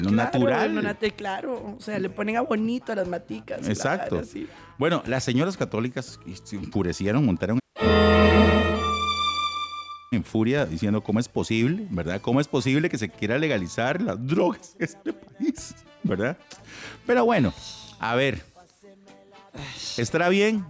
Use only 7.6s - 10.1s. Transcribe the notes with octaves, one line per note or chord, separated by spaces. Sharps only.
E2 G#3 F4 A4 D#5
D6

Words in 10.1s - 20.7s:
en furia diciendo cómo es posible, ¿verdad? ¿Cómo es posible que se quiera legalizar las drogas en este país, ¿verdad? Pero bueno, a ver. ¿Estará bien?